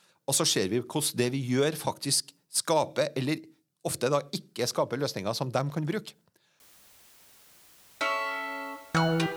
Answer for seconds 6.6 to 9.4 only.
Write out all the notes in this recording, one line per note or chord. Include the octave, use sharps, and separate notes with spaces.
C#4 A4 E5
E3 F#5 F6
G4